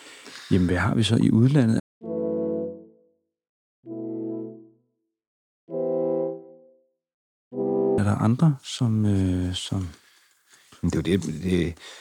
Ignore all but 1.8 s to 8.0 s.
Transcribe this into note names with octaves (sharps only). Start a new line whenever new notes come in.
F#2 E3 A3 E4 B4
B2 A3 E4
E3 B3 E4 G4 C5
C3 G3 B3 E4 G4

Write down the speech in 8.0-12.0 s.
Er der andre, som... Øh, som Men det er jo det, det